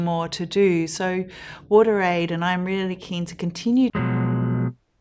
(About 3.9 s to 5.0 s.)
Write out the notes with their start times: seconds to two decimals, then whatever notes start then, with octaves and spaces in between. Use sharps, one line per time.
3.95 B2 F3 F#3 G#3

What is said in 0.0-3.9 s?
more to do. So, WaterAid and I'm really keen to continue